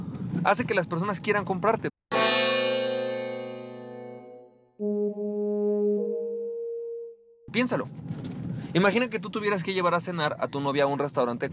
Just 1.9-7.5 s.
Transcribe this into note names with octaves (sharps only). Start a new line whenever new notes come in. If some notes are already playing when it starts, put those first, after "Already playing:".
B2 A3 C4
G#3
G#3
A#4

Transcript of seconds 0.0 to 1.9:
hace que las personas quieran comprarte.